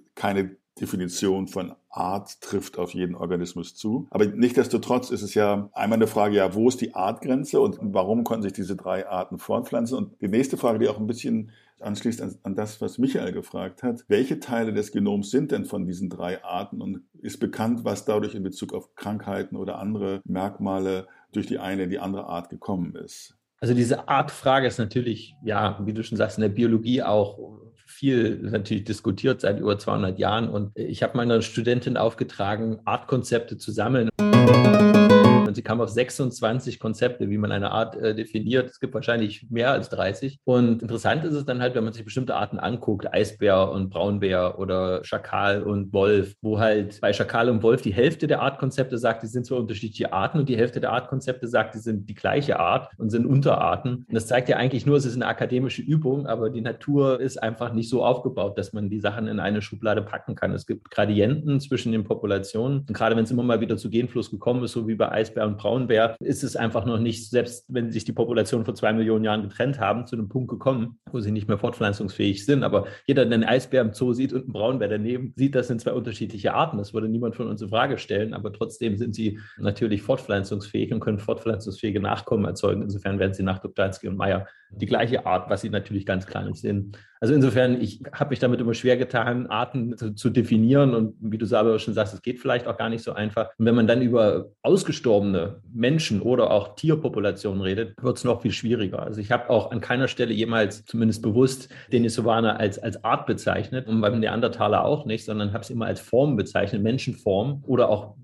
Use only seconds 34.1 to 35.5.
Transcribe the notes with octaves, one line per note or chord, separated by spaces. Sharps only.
G#3
B2 C#5
B2 B4
C#5
G#3
D#5
G#3
G#3 C#5
G#3 B4
B2 C#5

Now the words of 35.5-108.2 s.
Und sie kam auf 26 Konzepte, wie man eine Art äh, definiert. Es gibt wahrscheinlich mehr als 30. Und interessant ist es dann halt, wenn man sich bestimmte Arten anguckt, Eisbär und Braunbär oder Schakal und Wolf, wo halt bei Schakal und Wolf die Hälfte der Artkonzepte sagt, die sind zwar unterschiedliche Arten und die Hälfte der Artkonzepte sagt, die sind die gleiche Art und sind Unterarten. Und das zeigt ja eigentlich nur, es ist eine akademische Übung, aber die Natur ist einfach nicht so aufgebaut, dass man die Sachen Sachen in eine Schublade packen kann. Es gibt Gradienten zwischen den Populationen. Und gerade wenn es immer mal wieder zu Genfluss gekommen ist, so wie bei Eisbär und Braunbär, ist es einfach noch nicht, selbst wenn sich die Populationen vor zwei Millionen Jahren getrennt haben, zu einem Punkt gekommen, wo sie nicht mehr fortpflanzungsfähig sind. Aber jeder, der einen Eisbär im Zoo sieht und einen Braunbär daneben, sieht, das sind zwei unterschiedliche Arten. Das würde niemand von uns in Frage stellen. Aber trotzdem sind sie natürlich fortpflanzungsfähig und können fortpflanzungsfähige Nachkommen erzeugen. Insofern werden sie nach Dubdansky und Meyer die gleiche Art, was sie natürlich ganz klar nicht sind. Also insofern, ich habe mich damit immer schwer getan, Arten zu, zu, definieren. Und wie du selber schon sagst, es geht vielleicht auch gar nicht so einfach. Und wenn man dann über ausgestorbene Menschen oder auch Tierpopulationen redet, wird es noch viel schwieriger. Also ich habe auch an keiner Stelle jemals zumindest bewusst Denisovaner als, als Art bezeichnet und beim Neandertaler auch nicht, sondern habe es immer als Form bezeichnet, Menschenform oder auch